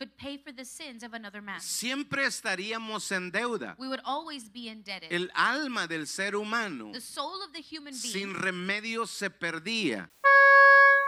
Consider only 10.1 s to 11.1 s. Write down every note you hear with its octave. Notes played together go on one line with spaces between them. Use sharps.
C#5